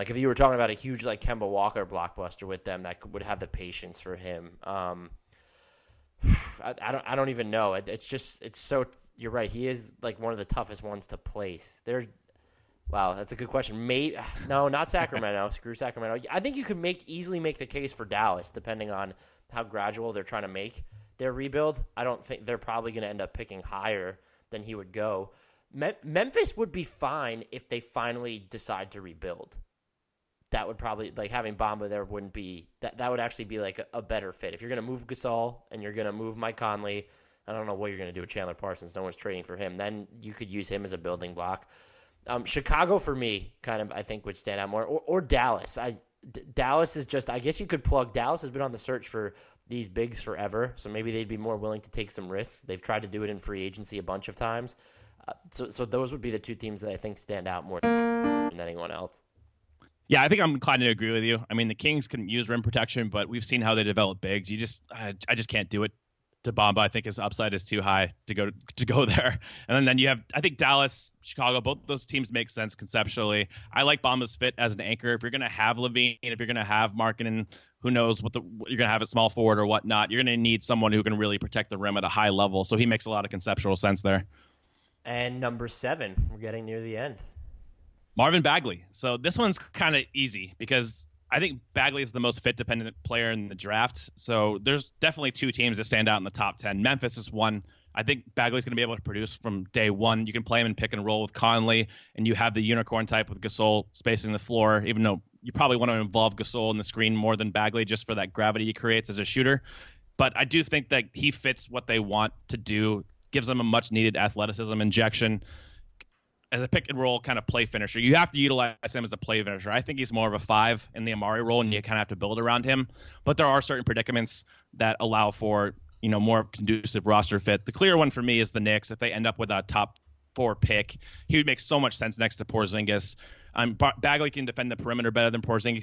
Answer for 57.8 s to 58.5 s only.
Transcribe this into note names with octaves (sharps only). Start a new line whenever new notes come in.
A#3
D4